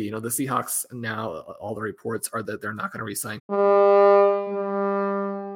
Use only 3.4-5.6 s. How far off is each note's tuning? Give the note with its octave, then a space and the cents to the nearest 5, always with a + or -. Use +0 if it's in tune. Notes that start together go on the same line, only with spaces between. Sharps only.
G3 +40
G3 +20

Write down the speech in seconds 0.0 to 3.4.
You know, the Seahawks now, all the reports are that they're not going to re-sign